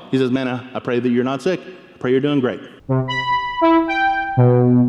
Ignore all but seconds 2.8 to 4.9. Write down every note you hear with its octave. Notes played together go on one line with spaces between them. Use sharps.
C3
B5
E4
G5
B2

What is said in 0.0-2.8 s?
He says, Man, I pray that you're not sick. I pray you're doing great.